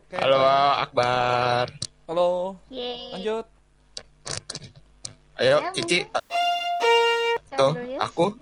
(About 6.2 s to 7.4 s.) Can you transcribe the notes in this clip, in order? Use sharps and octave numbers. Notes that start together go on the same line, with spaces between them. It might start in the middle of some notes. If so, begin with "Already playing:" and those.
F5
A#4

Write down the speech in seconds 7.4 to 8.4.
Julius. aku?